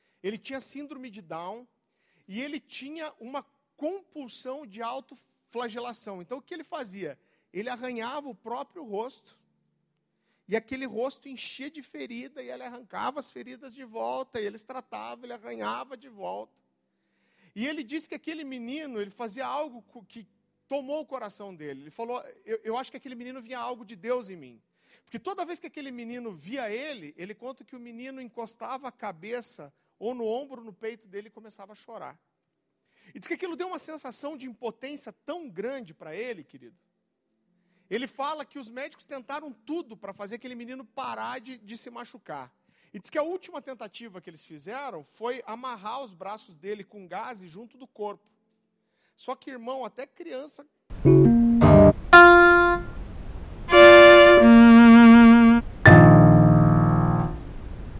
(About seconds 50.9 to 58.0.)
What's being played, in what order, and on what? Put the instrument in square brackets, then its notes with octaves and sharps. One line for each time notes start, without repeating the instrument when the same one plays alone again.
[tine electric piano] C#3 E4 F#4
A#3
[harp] D2 G2 D#3
[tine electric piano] G3
[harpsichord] F4
[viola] F4 D5
A#3
[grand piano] A#1 D#3 A6